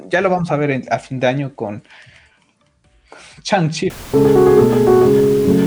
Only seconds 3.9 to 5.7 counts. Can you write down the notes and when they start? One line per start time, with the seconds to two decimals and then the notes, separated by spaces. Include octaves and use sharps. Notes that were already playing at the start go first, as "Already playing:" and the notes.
4.13 C#3 G#3 A4
4.25 G#4
4.35 F#4
4.47 G#4
4.57 B2 A3 A4
4.72 G#4
4.87 F#4
5.01 C#3 G#3 G#4
5.45 C#3 F#3 A3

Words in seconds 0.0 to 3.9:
ya lo vamos a ver a fin de año con Chang-Chi,